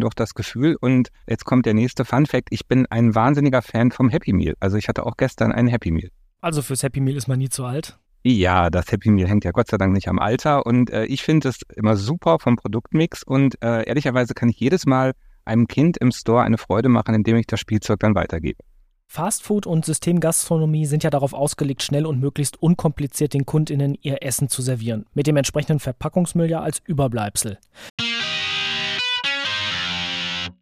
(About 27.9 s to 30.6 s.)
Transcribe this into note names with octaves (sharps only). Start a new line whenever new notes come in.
A#3
G4 D#5
B4
C#4
D#4 C5
F2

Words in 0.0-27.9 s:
doch das Gefühl und jetzt kommt der nächste Fun Fact. Ich bin ein wahnsinniger Fan vom Happy Meal. Also ich hatte auch gestern ein Happy Meal. Also fürs Happy Meal ist man nie zu alt? Ja, das Happy Meal hängt ja Gott sei Dank nicht am Alter und äh, ich finde es immer super vom Produktmix und äh, ehrlicherweise kann ich jedes Mal einem Kind im Store eine Freude machen, indem ich das Spielzeug dann weitergebe. Fastfood und Systemgastronomie sind ja darauf ausgelegt, schnell und möglichst unkompliziert den KundInnen ihr Essen zu servieren, mit dem entsprechenden Verpackungsmüll ja als Überbleibsel.